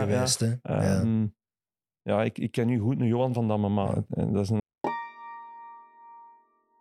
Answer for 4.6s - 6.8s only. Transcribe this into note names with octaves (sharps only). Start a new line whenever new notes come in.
A#5 D6